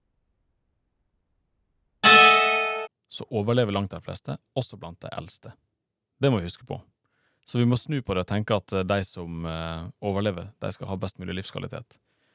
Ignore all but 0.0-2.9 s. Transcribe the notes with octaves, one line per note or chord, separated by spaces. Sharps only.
A4 D#5 E5 F#5 G#5 A5